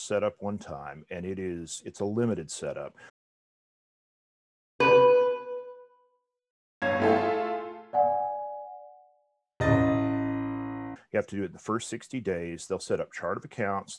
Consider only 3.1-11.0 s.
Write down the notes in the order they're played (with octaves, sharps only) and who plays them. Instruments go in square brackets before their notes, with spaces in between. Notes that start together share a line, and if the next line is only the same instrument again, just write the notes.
[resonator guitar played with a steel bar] B4
[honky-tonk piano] G2 C#5 F5 G#6
A3 E4 F4 G#4 A4
[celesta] D5 F#5 G#5
[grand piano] A1 D#5 A6